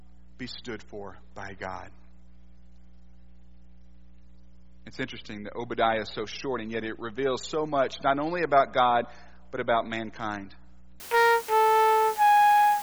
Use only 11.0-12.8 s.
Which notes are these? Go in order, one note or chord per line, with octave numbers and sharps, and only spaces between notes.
A#4
A4
G#5